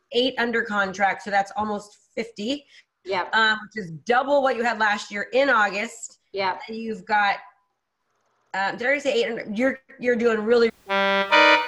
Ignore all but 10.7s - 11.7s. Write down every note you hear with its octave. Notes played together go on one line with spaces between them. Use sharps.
G3
D#4 A#4 B4 D5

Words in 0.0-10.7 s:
eight under contract. So that's almost 50. Yeah. Um, which is double what you had last year in August. Yeah. And you've got, uh, did I say 800? You're, you're doing really,